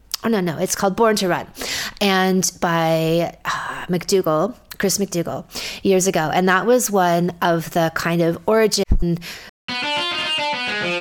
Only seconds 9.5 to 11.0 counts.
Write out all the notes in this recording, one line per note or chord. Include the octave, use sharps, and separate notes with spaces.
B3
D4
F4
D#4
F4
D#4
D4
B3
G#3
F3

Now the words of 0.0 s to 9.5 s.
oh no no it's called born to run and by uh, chris mcdougall years ago and that was one of the kind of origin